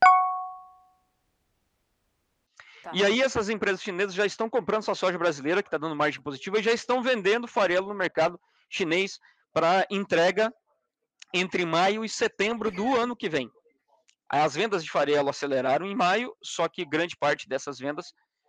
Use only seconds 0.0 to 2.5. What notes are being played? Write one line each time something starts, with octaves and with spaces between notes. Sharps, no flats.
F#5 C#6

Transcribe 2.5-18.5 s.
Tá. E aí essas empresas chinesas já estão comprando essa soja brasileira, que está dando margem positiva, e já estão vendendo farelo no mercado chinês para entrega entre maio e setembro do ano que vem. As vendas de farelo aceleraram em maio, só que grande parte dessas vendas